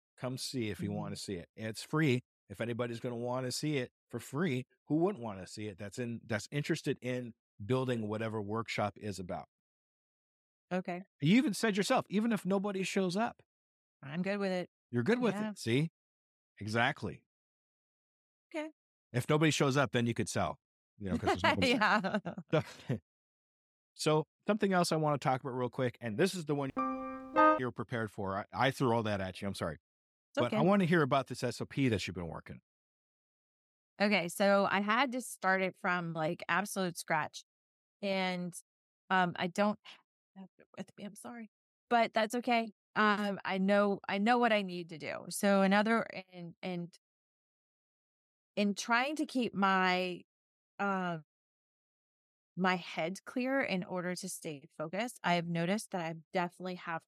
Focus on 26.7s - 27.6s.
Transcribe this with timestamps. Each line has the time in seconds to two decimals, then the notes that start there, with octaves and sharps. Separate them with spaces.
26.77 C4 D6
27.36 D#4 C5 A5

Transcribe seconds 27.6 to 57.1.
you're prepared for. I, I threw all that at you. I'm sorry, It's but okay. I want to hear about this SOP that you've been working. Okay, so I had to start it from like absolute scratch. And um I don't have it with me, I'm sorry. But that's okay. Um I know I know what I need to do. So another and and in trying to keep my um my head clear in order to stay focused, I have noticed that I definitely have